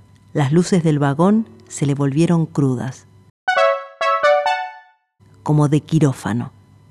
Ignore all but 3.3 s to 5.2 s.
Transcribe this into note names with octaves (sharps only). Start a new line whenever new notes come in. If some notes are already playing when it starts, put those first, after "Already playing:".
F#5
C#5 E5
C#5 E5
D5 F#5
F#5 A5